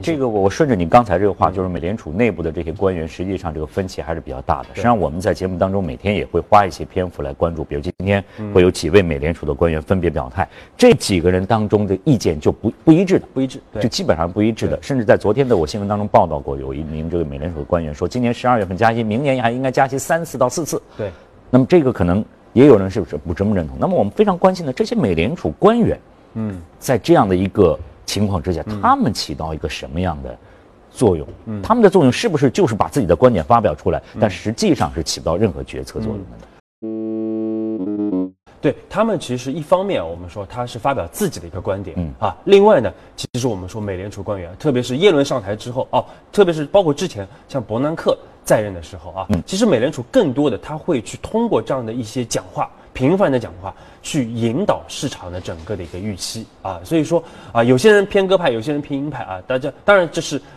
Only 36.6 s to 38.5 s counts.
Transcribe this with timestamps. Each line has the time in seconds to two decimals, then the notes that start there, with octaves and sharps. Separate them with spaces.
36.83 A2
37.78 F#2
37.86 G#2
37.97 G#2
38.11 F#2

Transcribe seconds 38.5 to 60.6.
对他们，其实一方面我们说他是发表自己的一个观点，嗯。啊，另外呢，其实我们说美联储官员，特别是耶伦上台之后，哦，特别是包括之前像伯南克在任的时候啊，其实美联储更多的他会去通过这样的一些讲话，频繁的讲话，去引导市场的整个的一个预期啊，所以说啊，有些人偏鸽派，有些人偏鹰派啊，大家当然这是。